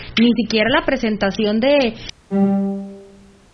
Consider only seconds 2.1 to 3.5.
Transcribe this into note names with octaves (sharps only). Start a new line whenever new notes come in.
G3